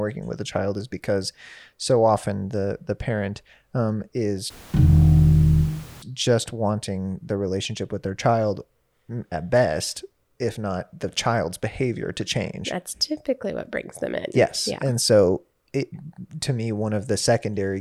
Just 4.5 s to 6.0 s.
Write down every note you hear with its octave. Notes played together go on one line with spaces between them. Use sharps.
E1 D#3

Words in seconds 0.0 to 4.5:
working with a child, is because so often the the parent um, is